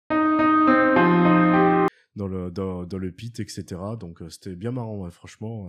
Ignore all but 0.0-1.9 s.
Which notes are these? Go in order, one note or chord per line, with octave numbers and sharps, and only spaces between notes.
D#4
D#4
C4
F3
D#4
G4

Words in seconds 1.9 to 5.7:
dans le dans, dans le pit, etc. Donc euh, c'était bien marrant, ouais, franchement.